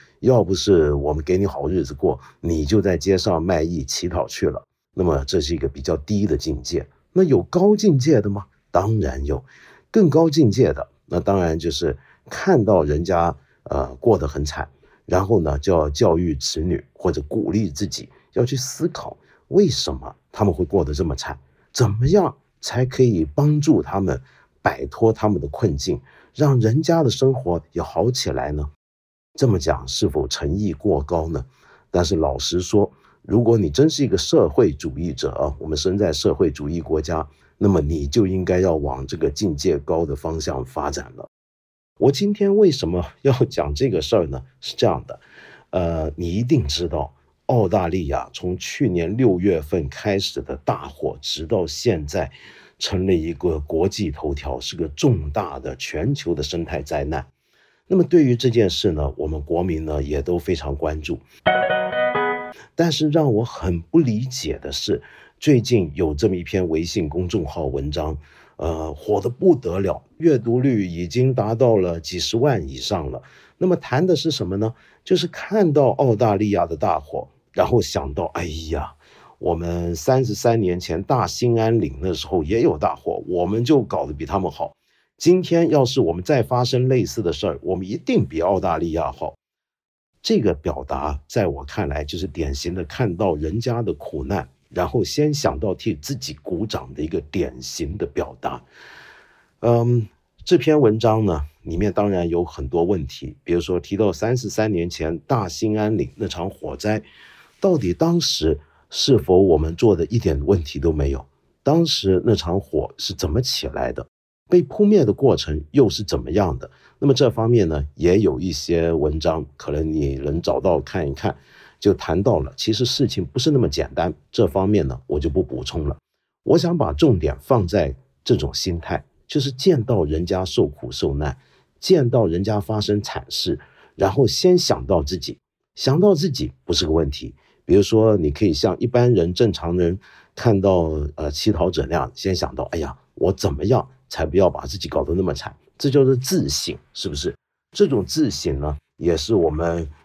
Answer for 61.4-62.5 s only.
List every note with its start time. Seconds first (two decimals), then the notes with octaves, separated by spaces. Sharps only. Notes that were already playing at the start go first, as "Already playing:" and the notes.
61.47 F#3 D#5 F#5
61.55 B4
61.63 C#5
61.70 F#3 B4 D#5
61.92 B3 B4 D#5
62.15 B3 G#4 B4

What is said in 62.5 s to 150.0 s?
但是让我很不理解的是，最近有这么一篇微信公众号文章。呃，火的不得了，阅读率已经达到了几十万以上了。那么谈的是什么呢？就是看到澳大利亚的大火，然后想到，哎呀，我们三十三年前大兴安岭那时候也有大火，我们就搞得比他们好。今天要是我们再发生类似的事儿，我们一定比澳大利亚好。这个表达在我看来就是典型的看到人家的苦难。然后先想到替自己鼓掌的一个典型的表达，嗯，这篇文章呢里面当然有很多问题，比如说提到三十三年前大兴安岭那场火灾，到底当时是否我们做的一点问题都没有？当时那场火是怎么起来的？被扑灭的过程又是怎么样的？那么这方面呢也有一些文章，可能你能找到看一看。就谈到了，其实事情不是那么简单。这方面呢，我就不补充了。我想把重点放在这种心态，就是见到人家受苦受难，见到人家发生惨事，然后先想到自己，想到自己不是个问题。比如说，你可以像一般人、正常人看到呃乞讨者那样，先想到，哎呀，我怎么样才不要把自己搞得那么惨？这叫做自省，是不是？这种自省呢？也是我们